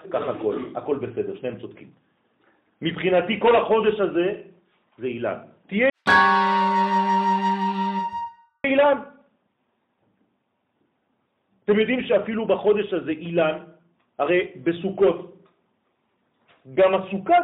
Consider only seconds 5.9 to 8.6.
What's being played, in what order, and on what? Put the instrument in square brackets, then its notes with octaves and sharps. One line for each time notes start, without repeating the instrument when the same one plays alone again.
[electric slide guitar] G3 [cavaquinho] C#5 G5 [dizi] A#5 [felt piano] F#6 G#6